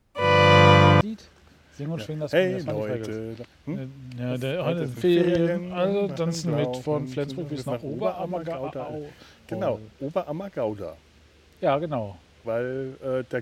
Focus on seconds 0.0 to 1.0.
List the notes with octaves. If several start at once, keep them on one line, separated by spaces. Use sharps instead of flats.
G2 D3 F3 B4 D5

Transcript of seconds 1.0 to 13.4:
Lied? Sing und schwing das Hey das war nicht vergessen. Leute. Hm? Äh, Ja, der Heute sind Ferien, Ferien, also machen tanzen wir mit von Flensburg bis nach Oberammergau. Genau, Oberammergauda. Ja, genau. Weil äh, der